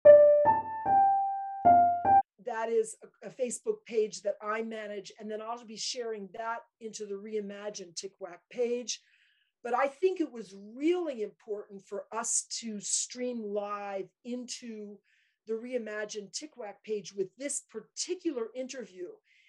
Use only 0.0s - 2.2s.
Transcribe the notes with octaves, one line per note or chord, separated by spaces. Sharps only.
D5
A5
G5
F5
G5